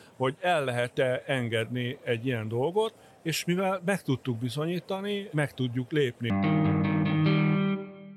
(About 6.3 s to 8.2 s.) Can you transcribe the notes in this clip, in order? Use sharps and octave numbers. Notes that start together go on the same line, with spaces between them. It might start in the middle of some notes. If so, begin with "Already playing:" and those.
Already playing: G2
D#3
G2
D#3
D#3
G3